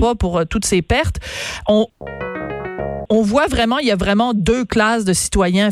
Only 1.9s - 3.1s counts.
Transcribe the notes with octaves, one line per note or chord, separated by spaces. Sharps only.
C#2
A#4
F#3 B4
D#4
C#2
G#4
F#3
F#4
C#2 A#4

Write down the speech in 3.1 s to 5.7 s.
on voit vraiment il y a vraiment deux classes de citoyens